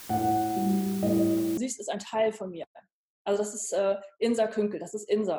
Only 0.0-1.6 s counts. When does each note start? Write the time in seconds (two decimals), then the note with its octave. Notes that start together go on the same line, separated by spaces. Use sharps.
0.09 A2 F#5
0.56 G3
1.02 A2 D#5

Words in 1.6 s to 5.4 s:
siehst, ist ein Teil von mir. Also das ist äh, Insa Künkel, das ist Insa.